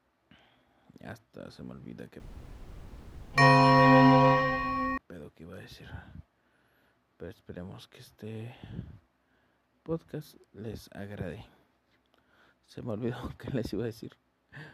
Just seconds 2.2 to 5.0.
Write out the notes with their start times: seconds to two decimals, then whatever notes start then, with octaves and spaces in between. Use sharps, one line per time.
3.38 C#3 C4 C#6 A#6 D7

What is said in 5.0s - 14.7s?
pedo que iba a decir pero esperemos que este podcast les agrade. Se me olvidó que les iba a decir.